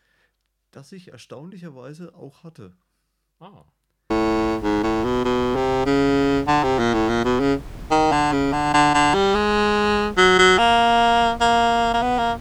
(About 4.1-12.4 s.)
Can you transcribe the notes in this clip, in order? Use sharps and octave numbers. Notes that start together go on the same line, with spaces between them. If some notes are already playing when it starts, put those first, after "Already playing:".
Already playing: A2
G#2
A2
B2
B2
C3
C#3
D3
C3
A#2
A2
A#2
B2
C#3
D#3
D3
C#3
D3
D3
D3
G3
G#3
F#3
F#3
A#3
A#3
A#3
B3
A#3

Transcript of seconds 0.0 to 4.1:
das ich erstaunlicherweise auch hatte. Ah,